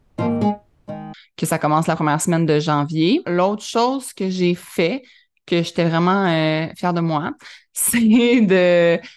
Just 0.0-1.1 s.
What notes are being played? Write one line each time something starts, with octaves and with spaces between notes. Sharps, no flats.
G#2 D#3 F3 A#3 F4
G#3 G#4
D#3 G#3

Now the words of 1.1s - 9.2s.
que ça commence la première semaine de janvier. L'autre chose que j'ai fait, que j'étais vraiment euh, fière de moi, c'est de